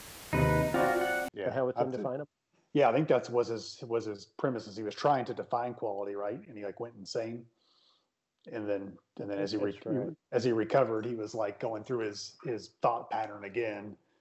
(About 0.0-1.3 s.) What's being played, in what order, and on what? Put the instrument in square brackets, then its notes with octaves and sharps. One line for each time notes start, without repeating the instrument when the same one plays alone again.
[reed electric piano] D#2 C3 [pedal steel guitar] D#4 B4
[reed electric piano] C4 D5 [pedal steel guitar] F4 F#4
[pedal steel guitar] F#5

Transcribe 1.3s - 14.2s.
Yeah, And how it's I've seen- undefinable. Yeah, I think that's was his was his premise. Is he was trying to define quality, right? And he like went insane. And then and then as he re- That's right. as he recovered, he was like going through his his thought pattern again.